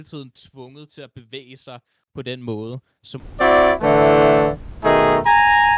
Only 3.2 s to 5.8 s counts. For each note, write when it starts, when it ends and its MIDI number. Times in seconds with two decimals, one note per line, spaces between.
3.40 3.73 60
3.40 3.73 64
3.40 3.73 66
3.40 3.73 74
3.82 4.48 45
3.82 4.48 50
3.82 4.48 52
3.82 4.48 57
4.84 5.18 47
4.84 5.18 51
4.84 5.18 57
4.84 5.18 63
4.84 5.18 68
5.26 5.75 80
5.26 5.75 82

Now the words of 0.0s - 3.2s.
tiden tvunget til at bevæge sig på den måde, som